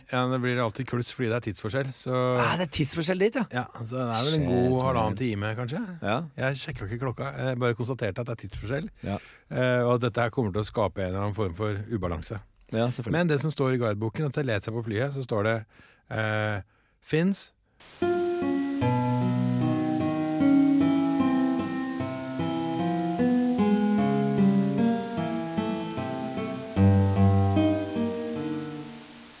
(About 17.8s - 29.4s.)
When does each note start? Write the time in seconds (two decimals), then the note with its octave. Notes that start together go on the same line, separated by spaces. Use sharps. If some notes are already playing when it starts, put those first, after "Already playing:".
18.02 F4
18.42 C#4
18.81 B2
19.21 F#3
19.61 D#3
20.00 D#3
20.40 C#4
20.80 E3
21.20 C4
21.59 C4
22.00 C3
22.39 E3
22.79 F3
23.19 B3
23.58 G#3
23.98 C#3
24.38 G3
24.78 A#3
25.17 E3
25.57 A3
25.97 C3
26.37 A3
26.76 G2
27.16 G2
27.56 D#4
27.96 A#3
28.36 D3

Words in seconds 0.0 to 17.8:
ja, det blir alltid kluss fordi det er tidsforskjell. Så Ah, det er tidsforskjell dit, ja! ja, så det er vel en god halvannen time, kanskje. Ja, Jeg sjekka ikke klokka, jeg bare konstaterte at det er tidsforskjell. ja. eh, Og at dette her kommer til å skape en eller annen form for ubalanse. ja selvfølgelig. Men det som står i guideboken, at jeg leser på flyet, så står det eh, Finns